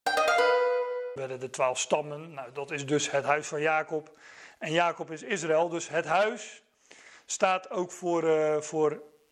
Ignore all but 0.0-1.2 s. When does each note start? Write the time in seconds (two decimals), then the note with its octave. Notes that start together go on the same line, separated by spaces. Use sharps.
0.06 G5
0.17 D#5
0.28 F5
0.38 B4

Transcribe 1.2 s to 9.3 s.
werden de twaalf stammen. Nou, dat is dus het huis van Jacob. En Jacob is Israël, dus het huis staat ook voor, voor